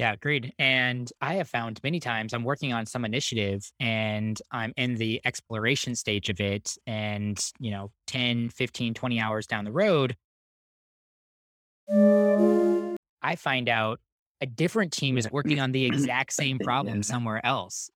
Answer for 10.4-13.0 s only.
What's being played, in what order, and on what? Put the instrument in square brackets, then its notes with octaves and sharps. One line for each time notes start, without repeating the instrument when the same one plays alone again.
[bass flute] G#3 [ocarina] D5
[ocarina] F4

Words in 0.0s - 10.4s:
Yeah, agreed. And I have found many times I'm working on some initiative and I'm in the exploration stage of it. And, you know, 10, 15, 20 hours down the road,